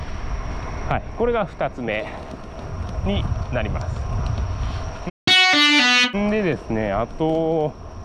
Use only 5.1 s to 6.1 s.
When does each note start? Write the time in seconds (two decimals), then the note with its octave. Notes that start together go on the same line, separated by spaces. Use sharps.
5.28 F#4
5.54 D4
5.80 B3